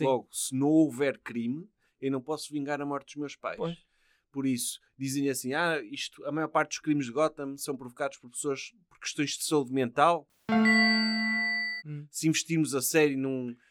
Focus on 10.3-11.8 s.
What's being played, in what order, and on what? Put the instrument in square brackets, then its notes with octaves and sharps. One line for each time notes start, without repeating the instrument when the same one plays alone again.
[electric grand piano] A3 F5
[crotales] B6